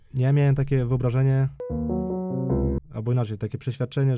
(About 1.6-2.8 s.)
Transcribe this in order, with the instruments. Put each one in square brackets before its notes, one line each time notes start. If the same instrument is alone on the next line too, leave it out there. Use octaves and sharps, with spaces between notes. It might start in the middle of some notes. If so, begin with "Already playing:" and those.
Already playing: [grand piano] B4
D#2
F#3
F#3
C3
C#2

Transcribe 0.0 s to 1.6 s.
ja miałem takie wyobrażenie,